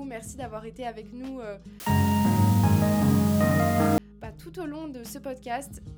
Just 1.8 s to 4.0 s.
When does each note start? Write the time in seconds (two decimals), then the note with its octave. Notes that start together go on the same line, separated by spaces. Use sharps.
1.86 F#2 C#3 G#3 A#5
2.25 G#2 F#3 A#3
2.63 F#2 D#3 G#3 G#5
2.82 D#5
3.01 F#2 C#3 G#3
3.41 F#2 D#3 A#3 D#5
3.51 D#5
3.60 F5
3.78 D#3 G#3